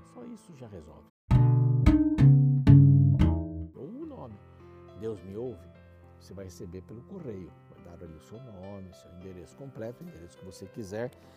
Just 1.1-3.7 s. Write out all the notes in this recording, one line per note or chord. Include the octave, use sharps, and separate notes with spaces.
B2 D3
D4 D#4
C#3 B3
G2 C#3
E2 D#4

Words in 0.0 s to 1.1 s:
Só isso já resolve.